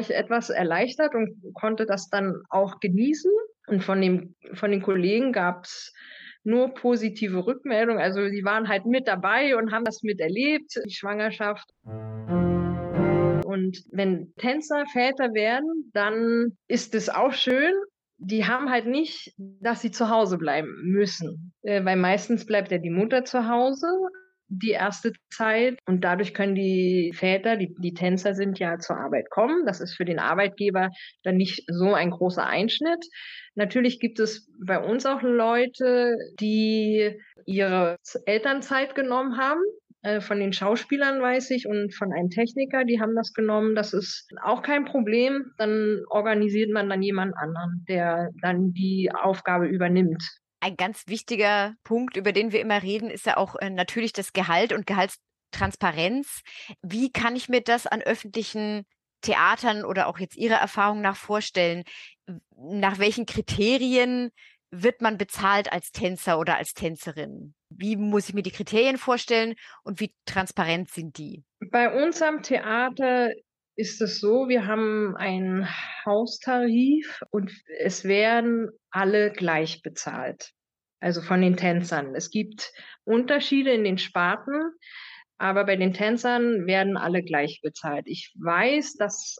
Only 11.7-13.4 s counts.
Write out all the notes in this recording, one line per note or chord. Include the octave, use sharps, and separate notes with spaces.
A2
F1 F3
G#1 D3 D#3 F3 G3